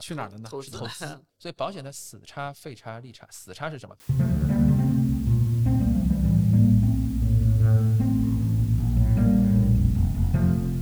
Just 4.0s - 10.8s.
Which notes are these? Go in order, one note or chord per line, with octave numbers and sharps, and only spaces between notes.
C3
F3 A3
D2
D2 G3 A#3
C3
A3 C4
C3
C2
A#2
A#2
C2 A3 C4
C2 G3 A#3
F3 A3
C2
E3 G3
A2 E3 G3
A2
G3 A#3
A#1
A#1 A3 C4
A#1
A2
A2
A2
A2
A1 A3 C4
A1
A1
A#1
A#1
A2
A#1 G3 A#3
A2
A#1
F1
F1
F1
C3 F3 A3
F1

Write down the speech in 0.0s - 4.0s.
去哪儿了呢？投资投资。所以保险的死差、费差、利差，死差是什么？